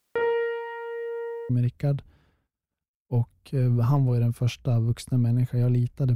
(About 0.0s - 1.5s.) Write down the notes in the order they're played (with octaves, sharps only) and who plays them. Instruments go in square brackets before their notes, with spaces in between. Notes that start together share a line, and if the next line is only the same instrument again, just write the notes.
[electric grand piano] A#4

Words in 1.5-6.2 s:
med Rickard och eh, han var ju den första vuxna människa jag litade